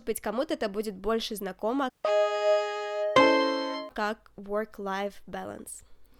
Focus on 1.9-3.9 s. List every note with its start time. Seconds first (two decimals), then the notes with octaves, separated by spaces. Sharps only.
2.05 G#4 D#5
3.16 C#4 E4 A4 C5 C6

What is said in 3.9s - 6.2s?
как work-life balance.